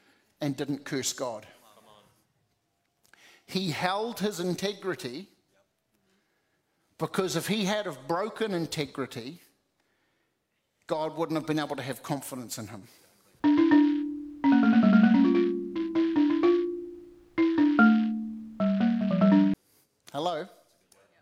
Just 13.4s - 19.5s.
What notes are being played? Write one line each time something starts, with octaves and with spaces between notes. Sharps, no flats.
D4
E4
D4
C#4
A#3
A3
A#3
G3
A3
A#3
C#4
F4
F4
E4
E4
D4
E4
F4
E4
D4
A3
G3
A#3
G3
F3
G3
D4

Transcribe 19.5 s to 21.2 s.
Hello?